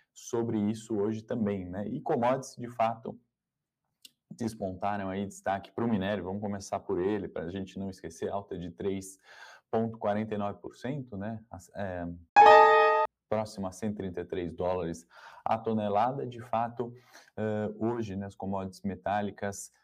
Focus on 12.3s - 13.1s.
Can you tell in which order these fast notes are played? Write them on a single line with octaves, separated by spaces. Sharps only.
G#5 A4 D#5 A5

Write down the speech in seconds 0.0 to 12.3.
sobre isso hoje também. Né? E commodities, de fato, despontaram aí destaque para o minério. Vamos começar por ele, para a gente não esquecer, alta de 3 0,49%, né? É,